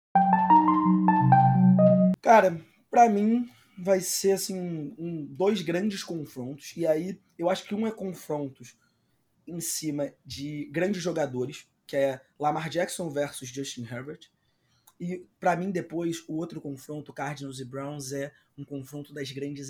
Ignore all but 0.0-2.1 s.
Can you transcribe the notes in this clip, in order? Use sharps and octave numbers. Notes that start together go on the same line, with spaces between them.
F#3 G5
A5
D#4 A#5
C6
F#3
A5
C3
G5
F#3
D#5
F#3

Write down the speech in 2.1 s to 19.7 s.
Cara, para mim vai ser assim um, dois grandes confrontos e aí eu acho que um é confrontos em cima de grandes jogadores que é Lamar Jackson versus Justin Herbert e para mim depois o outro confronto Cardinals e Browns é um confronto das grandes